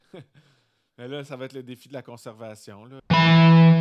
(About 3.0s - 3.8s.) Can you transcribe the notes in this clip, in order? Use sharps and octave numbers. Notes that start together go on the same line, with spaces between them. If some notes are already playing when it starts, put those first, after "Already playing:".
E3 B5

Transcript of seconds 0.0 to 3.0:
Mais là, ça va être le défi de la conservation.